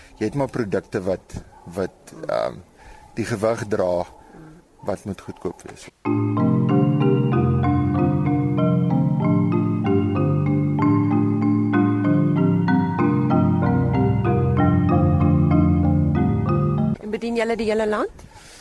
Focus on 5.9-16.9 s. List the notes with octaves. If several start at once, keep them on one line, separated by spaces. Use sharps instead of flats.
A2 A3 D4 F4
C3 F3 A3 C4
D3 G3 D4 G4
C3 A3 C4 G4
F2 C3 G3 F4
G2 G3 D4
D3 G3 C4 F4
C3 G3 D4
C3 F3 D4
D3 A3 C4
A2 F3 D4
A2 A3 F4
G2 G3 D4 G4
D3 G3 C4 F4
D3 A3 D4 G4
A2 F3 D4
A2 A3 F4
A2 A3 D4
A2 G3 D4 F4
D3 F3 D4 F4
A2 F3 C4 G4
G2 G3 C4
C3 A3 D4 F4
G2 F3 C4 F4
D2 C3 G3 C4
A2 G3 C4 G4
F2 C3 G3 F4
G2 F3 D4
F2 D3 A3 F4
D3 F3 A3 D4 F4
F2 F3 D4 F4
D2 D3 A3
A2 G3 C4 F4
D3 A3 F4
F3 A3